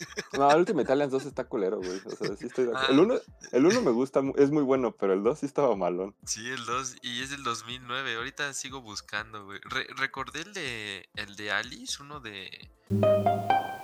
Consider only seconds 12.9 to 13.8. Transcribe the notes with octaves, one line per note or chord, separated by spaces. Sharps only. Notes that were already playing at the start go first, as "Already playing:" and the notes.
Already playing: G#2 G3
D#5
F5
G5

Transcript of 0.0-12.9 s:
No, el Ultimate Alliance 2 está culero, güey. O sea, sí estoy. Ah. El 1 el uno me gusta, es muy bueno, pero el 2 sí estaba malón. sí, el 2, y es del 2009. Ahorita sigo buscando, güey. Re- recordé el de, el de Alice, uno de.